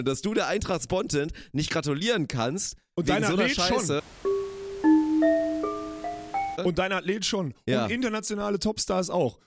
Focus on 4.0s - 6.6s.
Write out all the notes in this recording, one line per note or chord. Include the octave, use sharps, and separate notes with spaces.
G4
D#4
E5
G#4
F5
G5